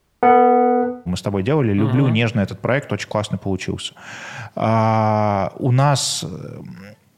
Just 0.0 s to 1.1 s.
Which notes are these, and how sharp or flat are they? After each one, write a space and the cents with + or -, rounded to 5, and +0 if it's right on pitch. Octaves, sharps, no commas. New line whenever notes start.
B3 +0 A4 +45 F#5 +0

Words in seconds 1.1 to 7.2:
мы с тобой делали, люблю uh-huh. нежно этот проект, очень классно получился. А, у нас э,